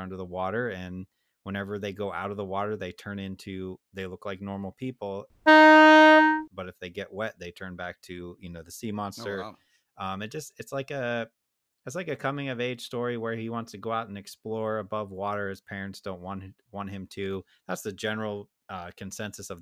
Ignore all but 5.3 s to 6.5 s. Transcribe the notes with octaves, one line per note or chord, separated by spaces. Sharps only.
D#4 D#5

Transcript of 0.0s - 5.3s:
under the water and whenever they go out of the water they turn into they look like normal people